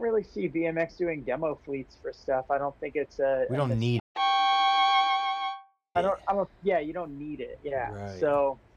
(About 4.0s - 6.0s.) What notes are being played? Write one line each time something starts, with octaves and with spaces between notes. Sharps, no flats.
G5 C#6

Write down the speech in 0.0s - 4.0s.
really see BMX doing demo fleets for stuff. I don't think it's a. We don't need